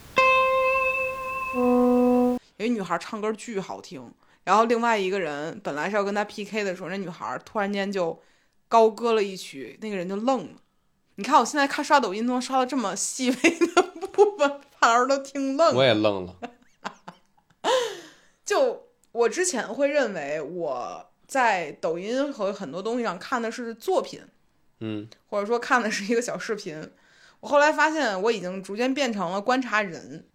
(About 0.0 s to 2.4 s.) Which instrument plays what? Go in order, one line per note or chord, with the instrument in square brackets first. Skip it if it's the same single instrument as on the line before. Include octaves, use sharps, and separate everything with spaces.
[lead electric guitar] C5
[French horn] B3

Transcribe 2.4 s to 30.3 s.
有一女孩唱歌巨好听，然后另外一个人本来是要跟他 PK 的时候，那女孩突然间就 高歌了一曲，那个人就愣了。你看我现在看刷抖音都能刷到这么细微的部分，反而都听愣了。我也愣了。就我之前会认为我在抖音和很多东西上看的是作品，嗯或者说看的是一个小视频。我后来发现我已经逐渐变成了观察人。